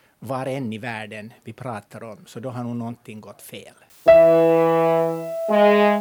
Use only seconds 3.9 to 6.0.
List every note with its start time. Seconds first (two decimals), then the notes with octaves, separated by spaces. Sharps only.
4.08 E3 E5
5.49 G#3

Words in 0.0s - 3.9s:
var än i världen vi pratar om, så då har nog någonting gått fel.